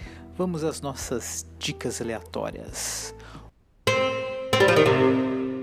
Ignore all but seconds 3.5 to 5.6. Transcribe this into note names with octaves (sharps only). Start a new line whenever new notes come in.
C4
C4
G3
F3
D#3
C3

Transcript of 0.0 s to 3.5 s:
vamos às nossas dicas aleatórias.